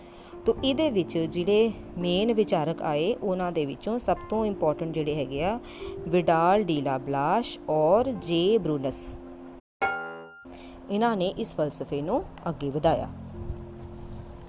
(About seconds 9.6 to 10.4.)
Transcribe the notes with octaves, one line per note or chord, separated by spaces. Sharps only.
E2 G#4 G5 F6